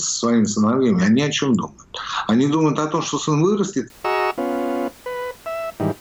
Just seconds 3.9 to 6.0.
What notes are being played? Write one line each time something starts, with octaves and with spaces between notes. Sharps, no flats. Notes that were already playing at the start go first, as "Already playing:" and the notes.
F#4 G#4 D#5 A#5 C#6 E6
B3 C#4 F4
B4
E5
G#2 D#3 E3 G3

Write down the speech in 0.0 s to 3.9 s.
со своими сыновьями, они о чем думают? Они думают о том, что сын вырастет